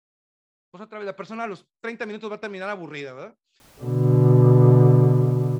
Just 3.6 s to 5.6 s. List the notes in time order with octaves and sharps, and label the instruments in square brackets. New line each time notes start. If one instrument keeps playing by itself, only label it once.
[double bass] B2 D3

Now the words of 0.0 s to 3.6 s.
Pues otra vez, la persona a los 30 minutos va a terminar aburrida, ¿verdad?